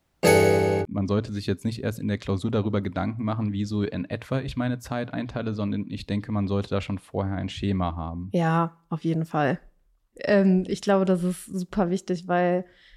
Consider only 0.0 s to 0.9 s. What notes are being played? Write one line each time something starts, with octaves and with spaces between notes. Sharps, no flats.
E2 G2 G#4 A4 F#5 G#5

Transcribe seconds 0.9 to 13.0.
Man sollte sich jetzt nicht erst in der Klausur darüber Gedanken machen, wie so in etwa ich meine Zeit einteile, sondern ich denke, man sollte da schon vorher ein Schema haben. Ja, auf jeden Fall. Ähm, ich glaube, das ist super wichtig, weil